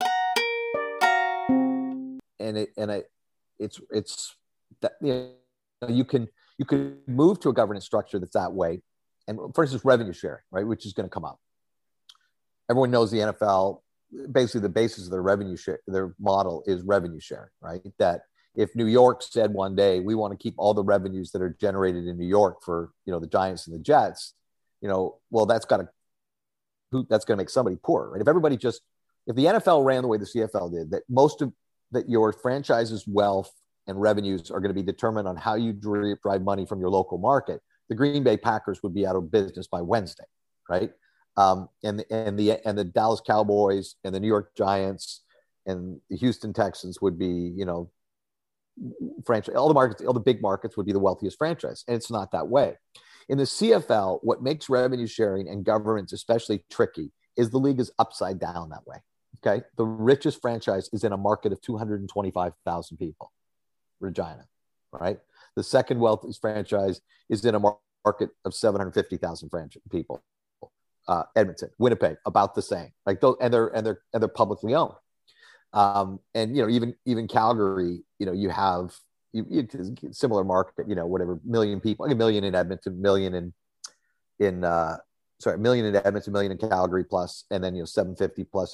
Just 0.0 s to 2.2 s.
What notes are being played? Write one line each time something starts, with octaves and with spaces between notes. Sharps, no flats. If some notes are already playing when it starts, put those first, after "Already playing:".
F#5 A#5
A#4
D5
F#4 F5 A#5
C4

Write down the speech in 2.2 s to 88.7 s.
and it and I it's it's that you know you can you can move to a governance structure that's that way. And for instance revenue sharing right which is going to come up. Everyone knows the nfl basically the basis of their revenue share their model is revenue sharing right? That if new york said one day we want to keep all the revenues that are generated in new york for you know the giants and the jets you know well that's got to who that's going to make somebody poor right if everybody just if the nfl ran the way the cfl did that most of that your franchise's wealth and revenues are going to be determined on how you drive money from your local market, the Green Bay Packers would be out of business by Wednesday, right? Um, and and the and the Dallas Cowboys and the New York Giants and the Houston Texans would be, you know, franchise. All the markets, all the big markets would be the wealthiest franchise, and it's not that way. In the CFL, what makes revenue sharing and governance especially tricky is the league is upside down that way. Okay. The richest franchise is in a market of 225,000 people, Regina, right? The second wealthiest franchise is in a market of 750,000 people. Uh, Edmonton, Winnipeg, about the same. Like those, and they're and they're and they're publicly owned. Um, and you know, even even Calgary, you know, you have you, similar market, you know, whatever million people, like a million in Edmonton, million in in uh, sorry, a million in Edmonton, million in Calgary plus, and then you know 750 plus